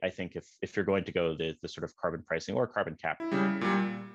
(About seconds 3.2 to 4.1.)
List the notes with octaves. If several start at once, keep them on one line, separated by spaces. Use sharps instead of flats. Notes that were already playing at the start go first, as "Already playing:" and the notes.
Already playing: E4
C#3 G3
A#2 G3